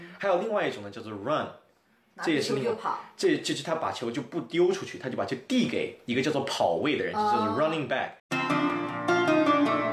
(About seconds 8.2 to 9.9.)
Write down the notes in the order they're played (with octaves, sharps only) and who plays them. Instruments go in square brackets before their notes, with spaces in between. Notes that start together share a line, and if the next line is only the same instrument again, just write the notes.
[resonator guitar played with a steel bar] F3 C4
F3 D4
A#2
A#2
F3 F4
F3 D#4
A#2 D4
A#2 A3